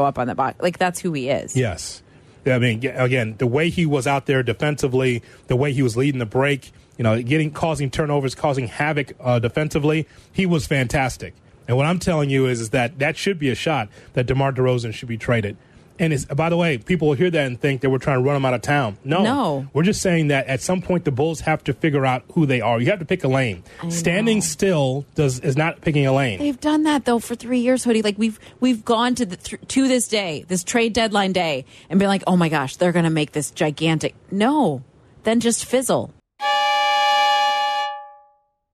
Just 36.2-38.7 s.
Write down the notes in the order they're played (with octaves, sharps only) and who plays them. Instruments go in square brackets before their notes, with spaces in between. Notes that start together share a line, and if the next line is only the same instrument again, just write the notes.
[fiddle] D5 G#5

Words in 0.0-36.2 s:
up on the box. Like that's who he is. Yes. I mean, again, the way he was out there defensively, the way he was leading the break, you know, getting causing turnovers, causing havoc uh, defensively, he was fantastic. And what I'm telling you is, is that that should be a shot that DeMar DeRozan should be traded. And it's, by the way, people will hear that and think that we're trying to run them out of town. No, No. we're just saying that at some point the Bulls have to figure out who they are. You have to pick a lane. Standing still does is not picking a lane. They've done that though for three years, Hoodie. Like we've we've gone to the th- to this day, this trade deadline day, and been like, oh my gosh, they're going to make this gigantic. No, then just fizzle.